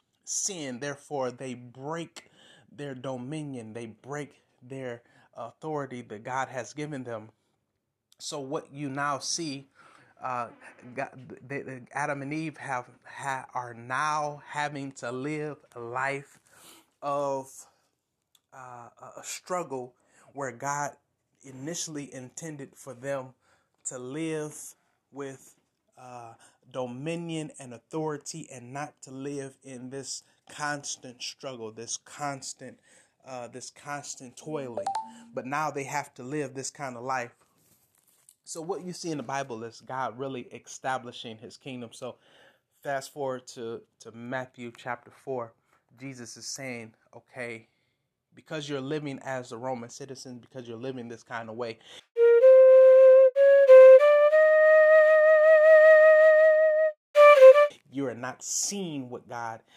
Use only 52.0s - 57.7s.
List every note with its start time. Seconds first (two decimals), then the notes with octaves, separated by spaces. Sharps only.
52.17 A#4
52.41 C5
53.35 C#5
53.67 C5
53.99 D5
54.30 D#5
57.15 D5
57.35 C#5
57.39 C5
57.53 D5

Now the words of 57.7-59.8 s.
you are not seeing what God